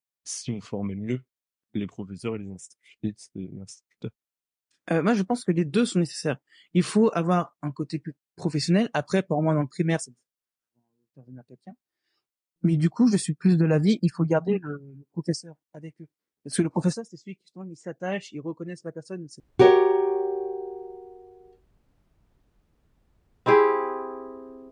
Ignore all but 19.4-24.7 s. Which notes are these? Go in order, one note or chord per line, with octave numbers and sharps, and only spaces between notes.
F#4 G4 A#4 C#5
C4 E4 G4 G#4